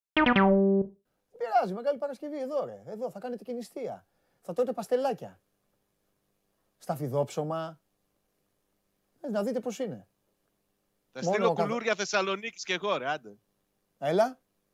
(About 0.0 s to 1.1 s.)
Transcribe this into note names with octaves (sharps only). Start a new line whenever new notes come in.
D#4
B3
G3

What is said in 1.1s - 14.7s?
Δεν πειράζει, Μεγάλη Παρασκευή εδώ, ρε. Εδώ θα κάνετε και νηστεία. Θα τρώτε παστελάκια. Στα φιδόψωμα. Ε, να δείτε πώς είναι. Θα στείλω κουλούρια Θεσσαλονίκης και εγώ, ρε, άντε. Έλα.